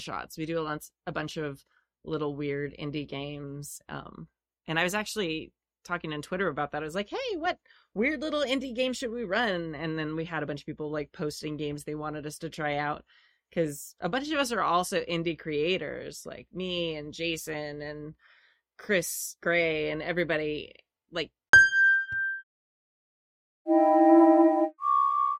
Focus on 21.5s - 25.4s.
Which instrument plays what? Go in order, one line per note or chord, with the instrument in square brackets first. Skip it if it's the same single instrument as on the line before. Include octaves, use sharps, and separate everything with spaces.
[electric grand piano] G6
[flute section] D#4 E4 D#5 G5
C#6 D6